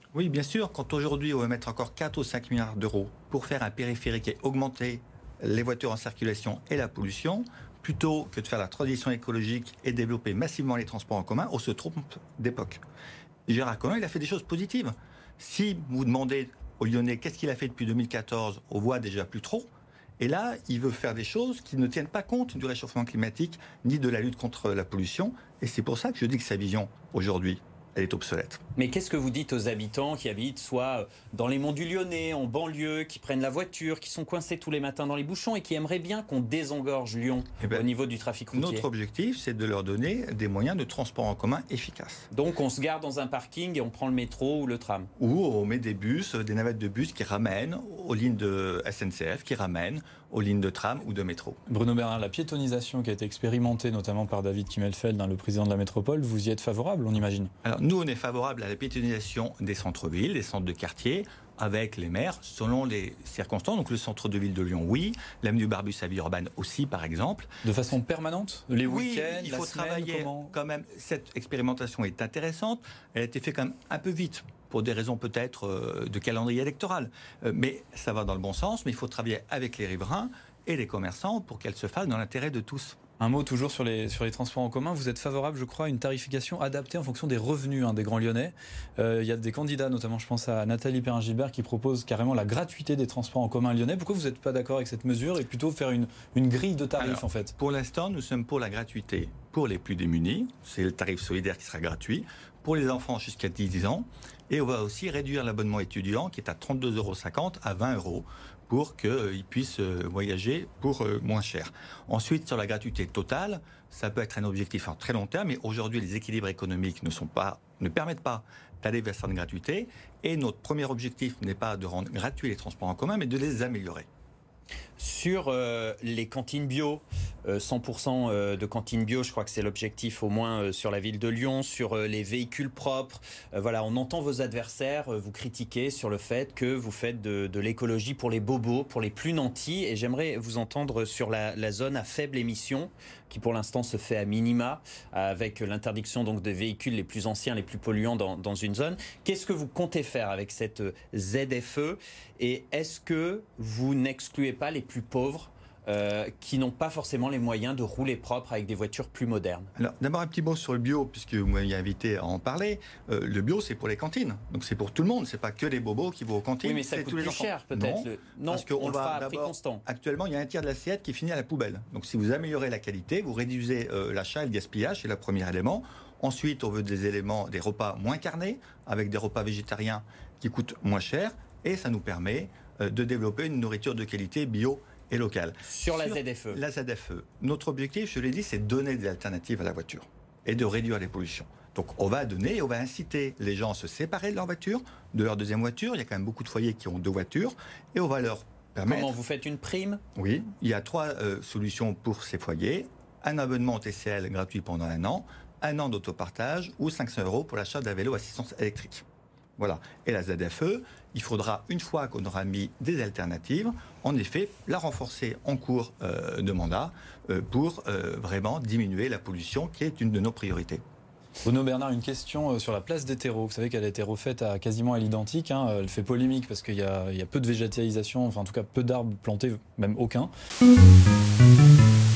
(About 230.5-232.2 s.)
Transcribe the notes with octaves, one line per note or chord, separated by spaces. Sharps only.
B3
F#2
G#2
B2
D3
A2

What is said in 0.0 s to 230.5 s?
Oui, bien sûr. Quand aujourd'hui on va mettre encore 4 ou 5 milliards d'euros pour faire un périphérique et augmenter les voitures en circulation et la pollution, plutôt que de faire la transition écologique et développer massivement les transports en commun, on se trompe d'époque. Gérard Collomb, il a fait des choses positives. Si vous demandez aux Lyonnais qu'est-ce qu'il a fait depuis 2014, on voit déjà plus trop. Et là, il veut faire des choses qui ne tiennent pas compte du réchauffement climatique ni de la lutte contre la pollution. Et c'est pour ça que je dis que sa vision aujourd'hui, elle est obsolète. Mais qu'est-ce que vous dites aux habitants qui habitent soit dans les monts du Lyonnais, en banlieue, qui prennent la voiture, qui sont coincés tous les matins dans les bouchons et qui aimeraient bien qu'on désengorge Lyon eh ben, au niveau du trafic routier? Notre objectif, c'est de leur donner des moyens de transport en commun efficaces. Donc on se garde dans un parking et on prend le métro ou le tram? Ou on met des bus, des navettes de bus qui ramènent aux lignes de SNCF, qui ramènent aux lignes de tram ou de métro. Bruno Bernard, la piétonisation qui a été expérimentée notamment par David Kimmelfeld, hein, le président de la métropole, vous y êtes favorable, on imagine? Alors nous, on est favorable à la piétonisation des centres-villes, des centres de quartier, avec les maires selon les circonstances. Donc le centre de ville de Lyon, oui. L'avenue Barbus à Villeurbanne aussi, par exemple. De façon permanente? Les oui, week-ends il faut travailler quand même. Cette expérimentation est intéressante. Elle a été faite quand même un peu vite pour des raisons peut-être euh, de calendrier électoral. Euh, mais ça va dans le bon sens, mais il faut travailler avec les riverains et les commerçants pour qu'elle se fasse dans l'intérêt de tous. Un mot toujours sur les, sur les transports en commun. Vous êtes favorable, je crois, à une tarification adaptée en fonction des revenus hein, des Grands Lyonnais. Euh, il y a des candidats, notamment je pense à Nathalie Perrin-Gilbert, qui propose carrément la gratuité des transports en commun lyonnais. Pourquoi vous n'êtes pas d'accord avec cette mesure et plutôt faire une, une grille de tarifs en fait? Pour l'instant, nous sommes pour la gratuité pour les plus démunis. C'est le tarif solidaire qui sera gratuit. Pour les enfants jusqu'à 10 ans. Et on va aussi réduire l'abonnement étudiant qui est à 32,50 euros à 20 euros pour qu'ils puissent euh, voyager pour euh, moins cher. Ensuite, sur la gratuité totale, ça peut être un objectif en très long terme, mais aujourd'hui, les équilibres économiques ne, ne permettent pas d'aller vers cette gratuité. Et notre premier objectif n'est pas de rendre gratuits les transports en commun, mais de les améliorer. Sur euh, les cantines bio, 100% euh, euh, de cantines bio, je crois que c'est l'objectif au moins sur la ville de Lyon, sur les véhicules propres. voilà, on entend vos adversaires vous critiquer sur le fait que vous faites de, l'écologie pour les bobos, pour les plus nantis. Et j'aimerais vous entendre sur la, zone à faible émission, qui pour l'instant se fait à minima, avec l'interdiction donc des véhicules les plus anciens, les plus polluants dans, dans une zone. Qu'est-ce que vous comptez faire avec cette ZFE Et est-ce que vous n'excluez pas les plus pauvres euh, qui n'ont pas forcément les moyens de rouler propre avec des voitures plus modernes. Alors d'abord un petit mot sur le bio, puisque vous m'avez invité à en parler. Euh, le bio, c'est pour les cantines, donc c'est pour tout le monde. C'est pas que les bobos qui vont aux cantines. Oui, mais ça coûte tous les plus cher peut-être. Non, parce qu'on va à prix constant. Actuellement, il y a un tiers de l'assiette qui finit à la poubelle. Donc si vous améliorez la qualité, vous réduisez euh, l'achat et le gaspillage, c'est le premier élément. Ensuite, on veut des éléments, des repas moins carnés, avec des repas végétariens qui coûtent moins cher, et ça nous permet de développer une nourriture de qualité bio et locale. Sur la ZFE La ZFE. Notre objectif, je l'ai dit, c'est de donner des alternatives à la voiture et de réduire les pollutions. Donc on va donner, on va inciter les gens à se séparer de leur voiture, de leur deuxième voiture. Il y a quand même beaucoup de foyers qui ont deux voitures. Et on va leur permettre... Comment vous faites une prime? Oui, il y a trois euh, solutions pour ces foyers. Un abonnement TCL gratuit pendant un an, un an d'autopartage ou 500 euros pour l'achat d'un vélo assistance électrique. Voilà. Et la ZFE, il faudra, une fois qu'on aura mis des alternatives, en effet, la renforcer en cours euh, de mandat euh, pour vraiment diminuer la pollution qui est une de nos priorités. Bruno Bernard, une question euh, sur la place des terreaux. Vous savez qu'elle a été refaite à quasiment à l'identique. Hein. Elle fait polémique parce qu'il y, a peu de végétalisation, enfin en tout cas peu d'arbres plantés, même aucun.